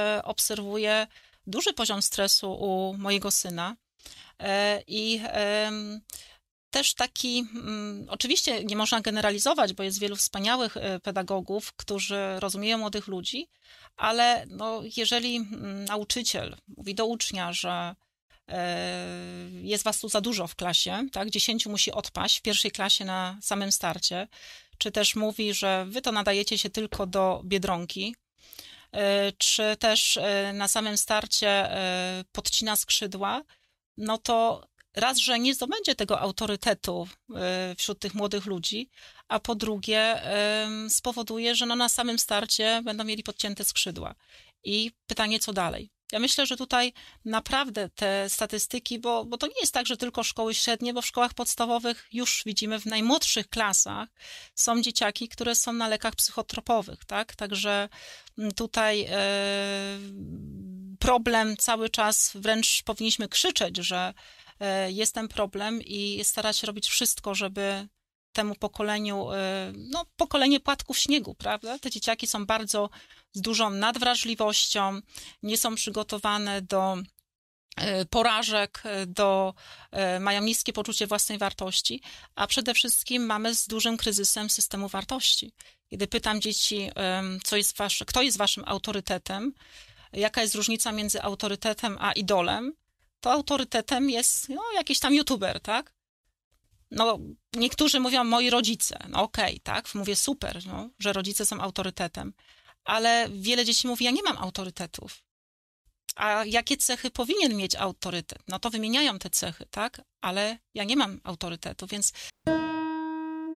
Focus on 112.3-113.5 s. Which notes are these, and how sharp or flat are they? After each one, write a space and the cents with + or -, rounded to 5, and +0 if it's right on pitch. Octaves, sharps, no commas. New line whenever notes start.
D#4 +35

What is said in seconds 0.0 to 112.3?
obserwuję duży poziom stresu u mojego syna i też taki, mm, oczywiście nie można generalizować, bo jest wielu wspaniałych pedagogów, którzy rozumieją młodych ludzi, ale no, jeżeli mm, nauczyciel mówi do ucznia, że e, jest was tu za dużo w klasie, tak? Dziesięciu musi odpaść w pierwszej klasie na samym starcie, czy też mówi, że wy to nadajecie się tylko do biedronki, e, czy też na samym starcie podcina skrzydła, no to raz, że nie zdobędzie tego autorytetu e, wśród tych młodych ludzi, a po drugie spowoduje, że no na samym starcie będą mieli podcięte skrzydła. I pytanie, co dalej? Ja myślę, że tutaj naprawdę te statystyki, bo, bo to nie jest tak, że tylko szkoły średnie, bo w szkołach podstawowych już widzimy w najmłodszych klasach są dzieciaki, które są na lekach psychotropowych, tak? Także mm, tutaj e, problem cały czas, wręcz powinniśmy krzyczeć, że jest ten problem i starać się robić wszystko, żeby temu pokoleniu, e, no pokolenie płatków śniegu, prawda? Te dzieciaki są bardzo z dużą nadwrażliwością, nie są przygotowane do e, porażek, do, mają niskie poczucie własnej wartości, a przede wszystkim mamy z dużym kryzysem systemu wartości. Kiedy pytam dzieci, co jest wasze, kto jest waszym autorytetem, jaka jest różnica między autorytetem a idolem, to autorytetem jest no, jakiś tam youtuber, tak? No, niektórzy mówią moi rodzice. No okej, okay, tak? Mówię super, no, że rodzice są autorytetem. Ale wiele dzieci mówi, ja nie mam autorytetów. A jakie cechy powinien mieć autorytet? No to wymieniają te cechy, tak? Ale ja nie mam autorytetu, więc